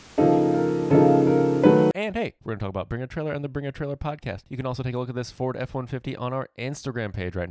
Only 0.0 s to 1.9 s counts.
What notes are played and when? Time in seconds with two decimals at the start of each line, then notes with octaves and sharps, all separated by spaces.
0.18 C#3 F3 A#3 D#4 A4
0.54 A#4
0.90 C#3 F3 A#3 D#4 A4
1.27 A#4
1.63 D#3 F#3 A3 B4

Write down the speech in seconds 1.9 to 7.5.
And hey, we're going to talk about Bring a Trailer and the Bring a Trailer podcast. You can also take a look at this Ford F-150 on our Instagram page right